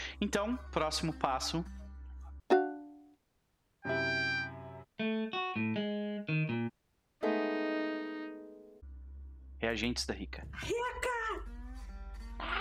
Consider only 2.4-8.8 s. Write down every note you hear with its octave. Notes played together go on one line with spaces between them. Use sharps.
D4 F#4 F5
F#2 C3 E4 G5
A3
F#4
A2
G#3
D#3
A#2
G#3 A3 B3 D#4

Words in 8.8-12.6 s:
Reagentes da Rica. Rica!